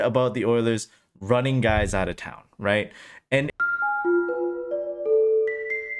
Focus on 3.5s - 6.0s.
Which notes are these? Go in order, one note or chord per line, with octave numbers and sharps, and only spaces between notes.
F6
G#5
F4
B4
D5
A4
B6
C7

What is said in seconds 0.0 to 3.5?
about the Oilers running guys out of town, right? And